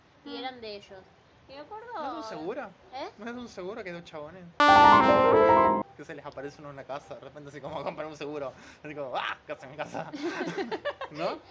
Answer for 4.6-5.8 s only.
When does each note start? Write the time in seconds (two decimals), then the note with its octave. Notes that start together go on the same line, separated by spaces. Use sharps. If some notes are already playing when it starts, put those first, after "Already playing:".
Already playing: D4
4.68 G5
4.76 A5
4.84 A#5
4.92 C6
5.00 C4 A#5
5.08 D5
5.16 C5
5.24 A#4
5.32 E4 A4
5.40 C5
5.49 A#5
5.57 C6
5.65 A#5